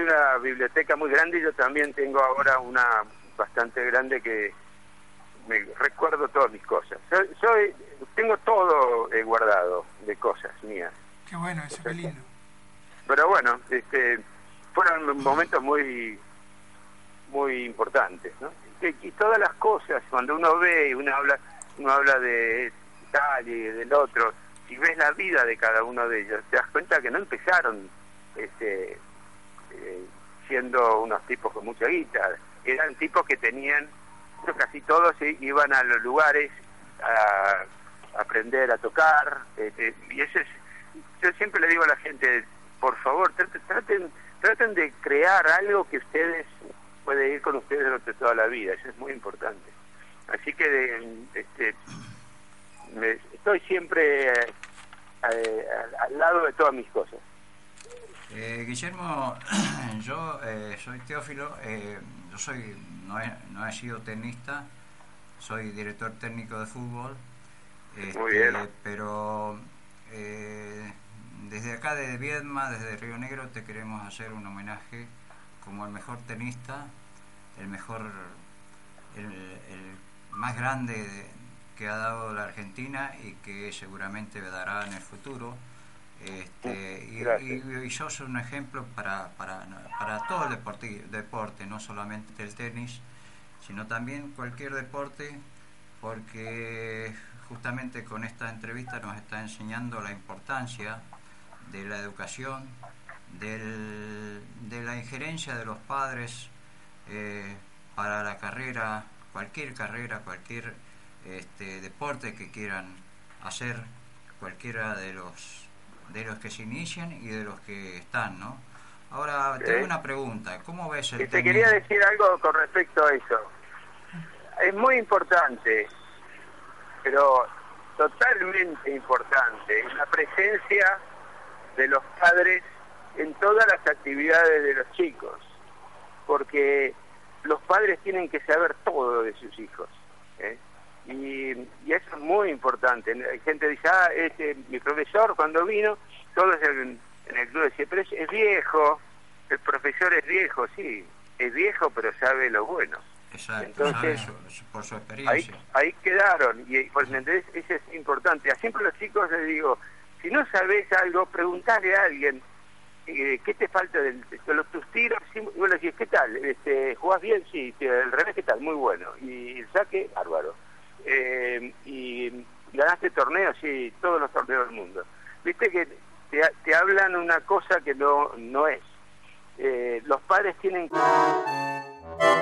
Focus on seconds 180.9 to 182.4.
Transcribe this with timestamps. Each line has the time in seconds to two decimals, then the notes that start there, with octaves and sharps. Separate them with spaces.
180.92 D3 D#3 D#4 E4 F#4
181.46 C#3 A5
181.98 E2
182.20 C3 E3 D5 E5 C6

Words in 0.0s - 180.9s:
una biblioteca muy grande y yo también tengo ahora una bastante grande que me recuerdo todas mis cosas. Yo, yo, tengo todo eh, guardado de cosas mías. Qué bueno, eso qué lindo. Pero bueno, este, fueron momentos muy muy importantes, ¿no? Y, y todas las cosas, cuando uno ve y uno habla, uno habla de tal y del otro, si ves la vida de cada uno de ellos, te das cuenta que no empezaron este, eh, siendo unos tipos con mucha guita, eran tipos que tenían, casi todos iban a los lugares a aprender a tocar, eh, eh, y eso es, yo siempre le digo a la gente, por favor, traten, traten, de crear algo que ustedes puede ir con ustedes durante toda la vida, eso es muy importante. Así que este, estoy siempre eh, al lado de todas mis cosas. Eh, Guillermo, yo eh, soy Teófilo, eh, yo soy no he, no he sido tenista, soy director técnico de fútbol, este, pero desde acá, desde Viedma, desde Río Negro, te queremos hacer un homenaje como el mejor tenista, el mejor, el, más grande que ha dado la Argentina y que seguramente dará en el futuro este, y, y, sos un ejemplo para, para, para todo el deporte, deporte, no solamente el tenis, sino también cualquier deporte, porque justamente con esta entrevista nos está enseñando la importancia de la educación, del, de la injerencia de los padres eh, para la carrera, cualquier carrera, cualquier este, deporte que quieran hacer, cualquiera de los de los que se inician y de los que están, ¿no? Ahora, tengo una pregunta, ¿cómo ves el Te quería decir algo con respecto a eso. Es muy importante, pero totalmente importante, la presencia de los padres en todas las actividades de los chicos, porque los padres tienen que saber todo de sus hijos. ¿eh? Y, eso es muy importante. Hay gente que dice, ah, este, mi profesor cuando vino, todos en, el club decían, pero es, viejo, el profesor es viejo, sí, es viejo, pero sabe lo bueno. Exacto, Entonces, por su experiencia. Ahí, quedaron, y pues, Eso es importante. A siempre los chicos les digo, si no sabes algo, preguntale a alguien, eh, ¿qué te falta de, los, tus tiros? Y le decís, ¿qué tal? Este, ¿Jugás bien? Sí, el revés, ¿qué tal? Muy bueno. Y el saque, bárbaro. Eh, y ganaste torneos, sí, todos los torneos del mundo. Viste que te, hablan una cosa que no, no es. Eh, los padres tienen